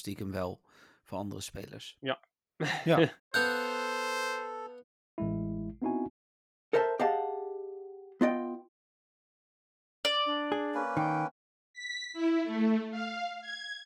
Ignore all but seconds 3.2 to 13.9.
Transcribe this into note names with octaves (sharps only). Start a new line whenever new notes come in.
B3 A4 C5 F5 F#5 F#6 G6
A1 G#3 E4
B3 C4 D#4 E4 F#4 G#5
A4 A#4 C5 E5 A5
G4 G#4 D#5 F5 F#5 A5
B3 F4 D#5 G5
D5
D4
G#4
A#3 C#4 B4
D#3 G5
B6
E4
A3
F5
G#6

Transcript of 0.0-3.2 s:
stiekem wel, voor andere spelers. Ja. Ja.